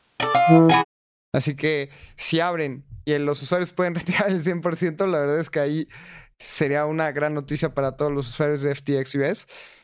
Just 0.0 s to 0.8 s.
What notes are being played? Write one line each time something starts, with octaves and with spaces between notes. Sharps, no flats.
A4 D5
F4
E3
E3 F#4 G#4